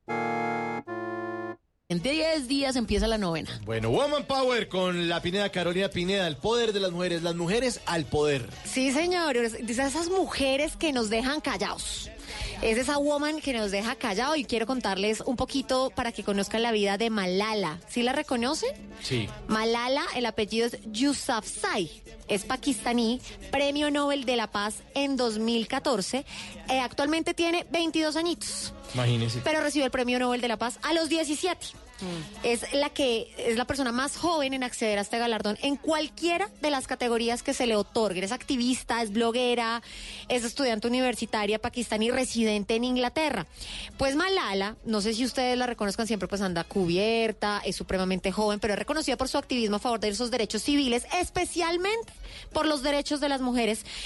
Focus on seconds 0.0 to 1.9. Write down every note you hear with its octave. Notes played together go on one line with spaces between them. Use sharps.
A#2 D#3 A#3 A4 F5 G#5
A2 F4